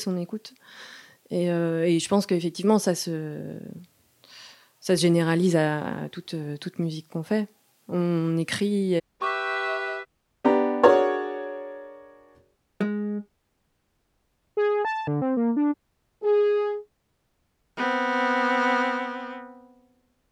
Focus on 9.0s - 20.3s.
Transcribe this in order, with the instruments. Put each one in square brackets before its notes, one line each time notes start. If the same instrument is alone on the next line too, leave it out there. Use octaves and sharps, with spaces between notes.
[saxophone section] G4 [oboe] B4 [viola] E5 [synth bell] C#6 D6
[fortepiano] B3 D4 G4 A#5
D4 F#4 G#4 A#4 C#5 D5
[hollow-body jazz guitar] G#3
[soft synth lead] G#4
A5
D3
C4
A#3
D4
[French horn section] G#4
[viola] B3 C4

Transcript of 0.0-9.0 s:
son écoute. Et, euh, et je pense qu'effectivement, ça se, ça se généralise à, toute, toute musique qu'on fait. On écrit